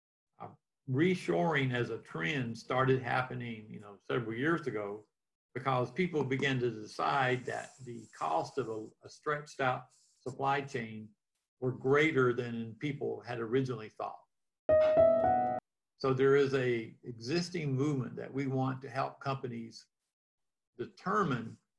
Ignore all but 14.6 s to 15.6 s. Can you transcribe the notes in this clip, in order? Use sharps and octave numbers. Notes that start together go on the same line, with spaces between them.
D#5
E5
F#5